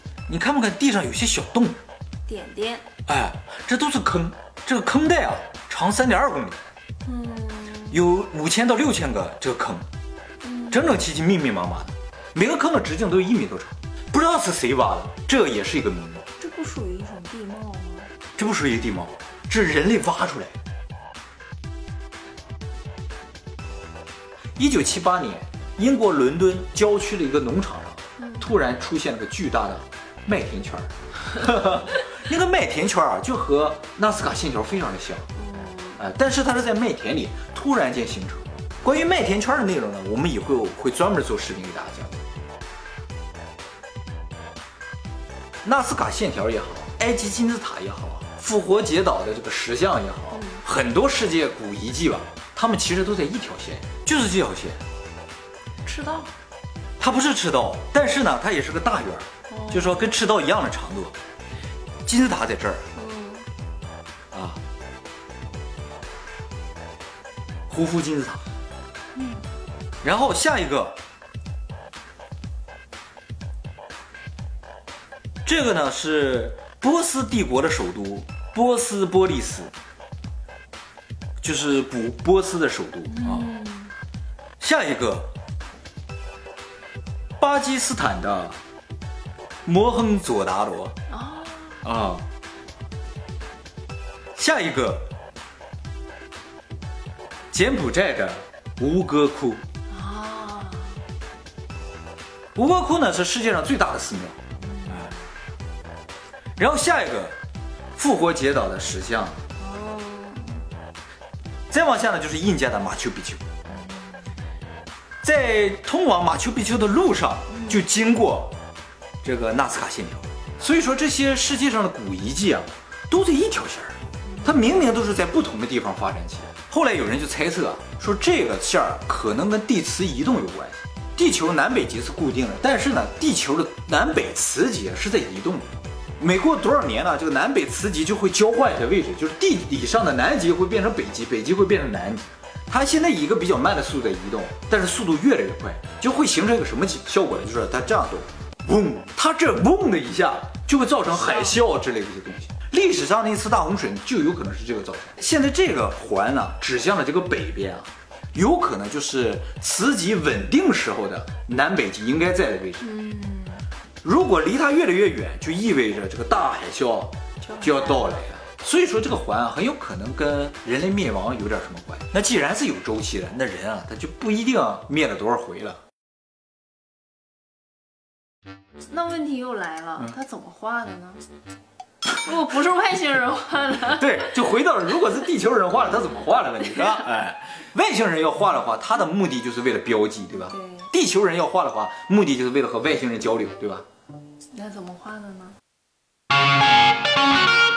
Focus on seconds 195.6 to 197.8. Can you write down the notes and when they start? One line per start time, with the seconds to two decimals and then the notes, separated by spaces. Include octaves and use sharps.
196.31 C#3
196.61 A#4 G#5
197.05 D5
197.17 C#4
197.31 D2 F#4
197.47 A#4